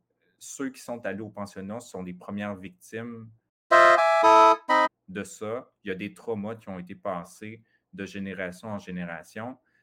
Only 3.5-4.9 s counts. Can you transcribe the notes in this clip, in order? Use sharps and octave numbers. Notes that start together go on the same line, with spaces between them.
F4 C5 D#5 E5
E5 G#5 D6
E4 A4 D#6
C4 D#4 D#5 B5